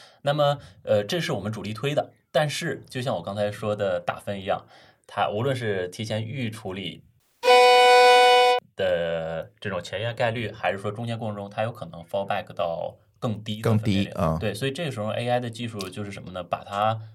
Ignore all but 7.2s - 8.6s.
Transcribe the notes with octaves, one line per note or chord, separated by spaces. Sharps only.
B4 F#5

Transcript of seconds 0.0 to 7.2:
那么，呃，这是我们主力推的。但是，就像我刚才说的打分一样，它无论是提前预处理